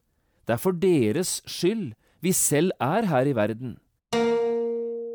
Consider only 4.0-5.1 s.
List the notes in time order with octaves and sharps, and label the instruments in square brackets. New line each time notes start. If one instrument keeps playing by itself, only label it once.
[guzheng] A#3